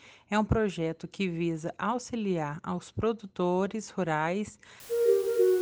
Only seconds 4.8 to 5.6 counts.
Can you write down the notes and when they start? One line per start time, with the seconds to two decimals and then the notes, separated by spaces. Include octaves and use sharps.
4.90 A#4
5.07 G4
5.25 A#4
5.38 F#4